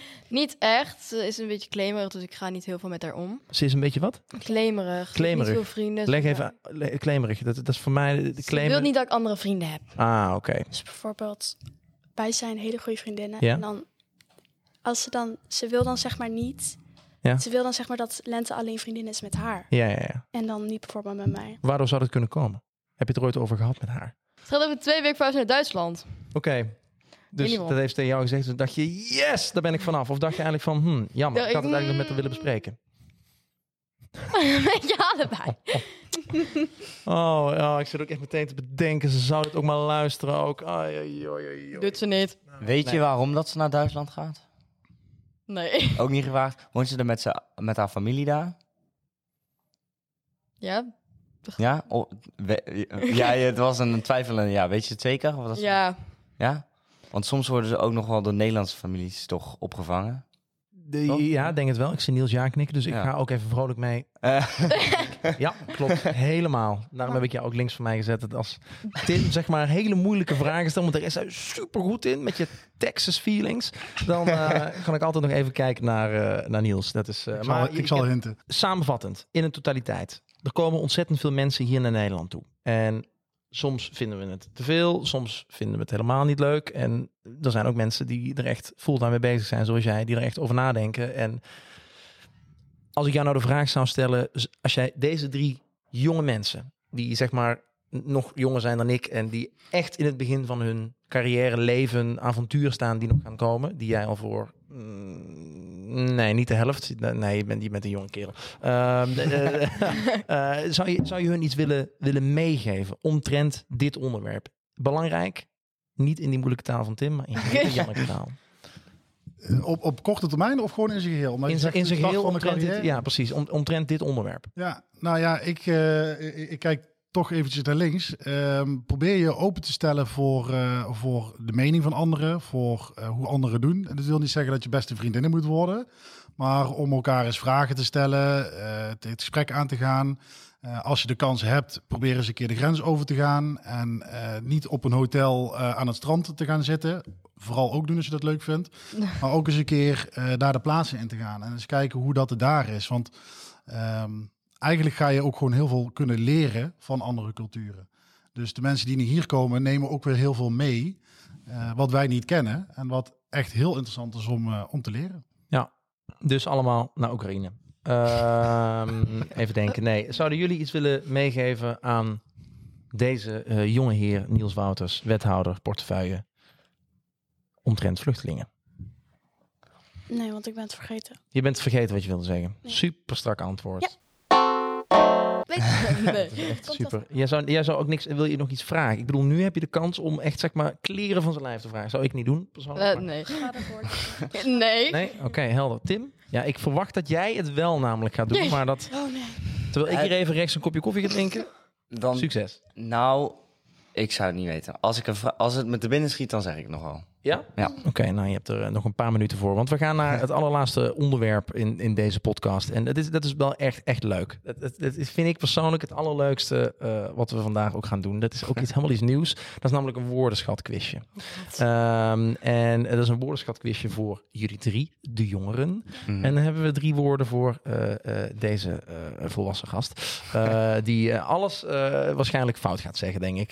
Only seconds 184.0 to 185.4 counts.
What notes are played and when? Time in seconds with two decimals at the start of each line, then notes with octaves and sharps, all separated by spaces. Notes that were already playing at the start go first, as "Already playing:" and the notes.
184.31 C4 F#4 A4
184.91 F#3 A3 C4 D#4